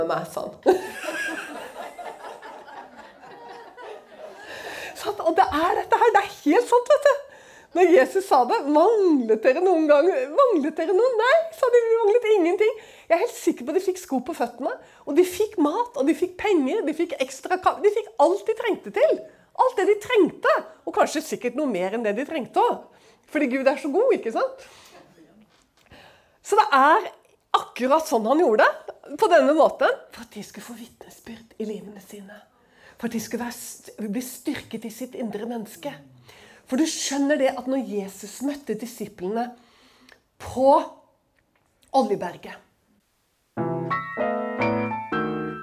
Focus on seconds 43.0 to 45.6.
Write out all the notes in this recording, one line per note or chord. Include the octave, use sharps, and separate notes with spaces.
C3 E3 F3
C#6 E6 A#6 B6
A3 B3 D#5 F5
A2 B3 D5 A#5 C#7 D7
A5
D2 D#3 E6 G6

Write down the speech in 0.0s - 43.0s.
med meg, sa han. Og det er dette her. Det er helt sant, vet du. Når Jesus sa det, manglet dere noen gang Manglet dere noe? Nei, sa de. Vi manglet ingenting. Jeg er helt sikker på at de fikk sko på føttene. Og de fikk mat, og de fikk penger, de fikk ekstra De fikk alt de trengte til. Alt det de trengte. Og kanskje sikkert noe mer enn det de trengte òg. Fordi Gud er så god, ikke sant? Så det er akkurat sånn han gjorde det. På denne måten. For at de skulle få vitnesbyrd i livene sine. For at de skulle bli styrket i sitt indre menneske. For du skjønner det at når Jesus møtte disiplene på Oljeberget,